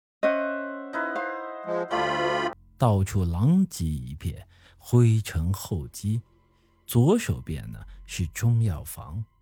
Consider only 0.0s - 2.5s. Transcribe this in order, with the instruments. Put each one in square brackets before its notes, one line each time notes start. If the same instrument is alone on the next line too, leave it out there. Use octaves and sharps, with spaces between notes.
[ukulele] C#4 D#5 [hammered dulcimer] C5 E5 F#5
[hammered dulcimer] D#4 E4 B4
[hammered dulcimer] C5 [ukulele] F5
[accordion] F3 G#3
[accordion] D2 F4 B5 [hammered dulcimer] F3 G3 A3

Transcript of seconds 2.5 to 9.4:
到处狼藉一片，灰尘厚积。左手边呢是中药房，